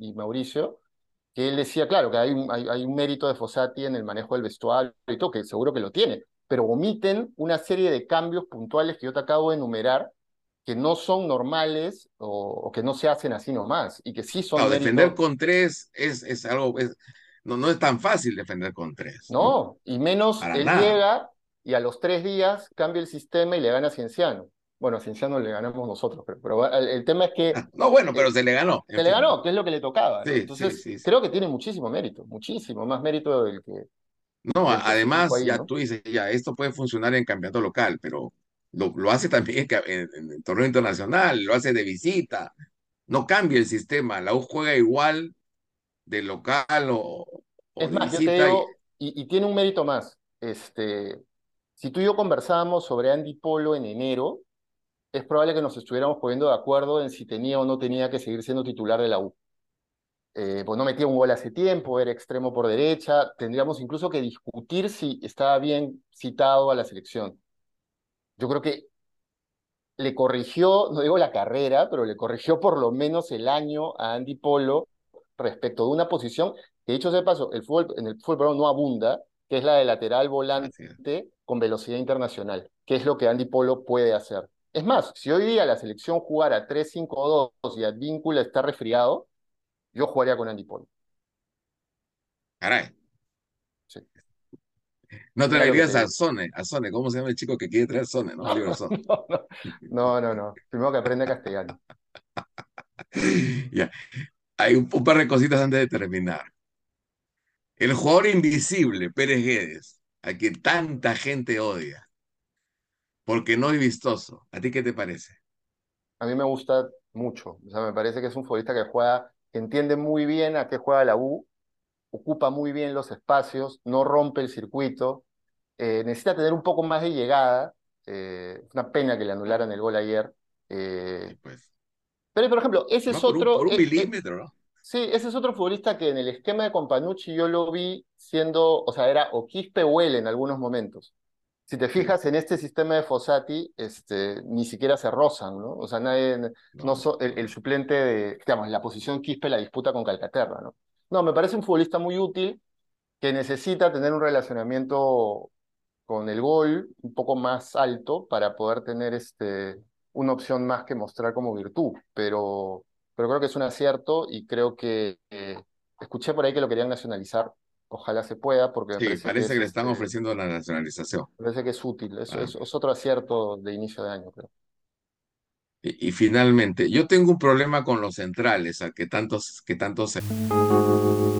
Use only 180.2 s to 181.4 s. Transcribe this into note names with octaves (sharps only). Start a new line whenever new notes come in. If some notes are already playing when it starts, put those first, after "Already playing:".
Already playing: G#2
A3
G#2 G#4
G#2 F#4